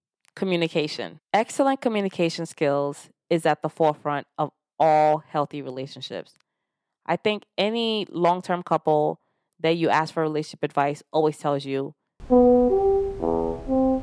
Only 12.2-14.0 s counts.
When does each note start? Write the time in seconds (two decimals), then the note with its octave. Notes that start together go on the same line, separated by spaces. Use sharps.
12.31 B3
12.70 G4
13.20 E2
13.68 C4